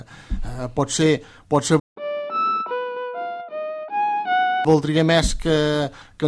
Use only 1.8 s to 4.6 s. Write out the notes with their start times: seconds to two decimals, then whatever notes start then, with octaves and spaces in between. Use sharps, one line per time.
1.99 D5
2.32 E6
2.69 B4
3.15 F5
3.51 D#5
3.91 G#5
4.28 F#5